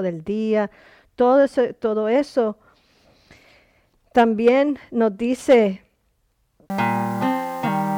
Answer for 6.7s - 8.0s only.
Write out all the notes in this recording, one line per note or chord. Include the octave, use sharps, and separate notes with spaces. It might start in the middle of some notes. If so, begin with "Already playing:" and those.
Already playing: G3
A#2
F3 C4
D#3 G3 A#3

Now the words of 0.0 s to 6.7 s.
del día, todo eso, todo eso también nos dice